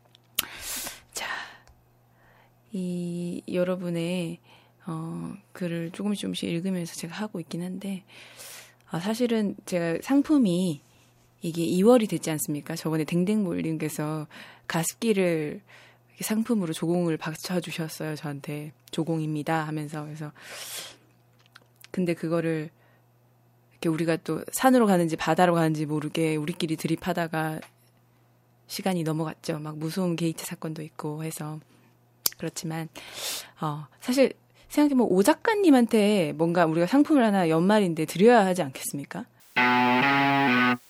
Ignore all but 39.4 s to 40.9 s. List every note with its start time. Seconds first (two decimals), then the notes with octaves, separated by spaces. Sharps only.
39.57 B2
40.02 C#3
40.47 B2